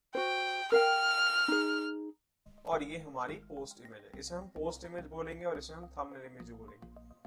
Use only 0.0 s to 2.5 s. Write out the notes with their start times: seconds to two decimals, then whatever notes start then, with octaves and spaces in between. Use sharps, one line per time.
0.15 F#4 C5 G5
0.72 A#4 F5 G5 F6
1.48 D#4 G#4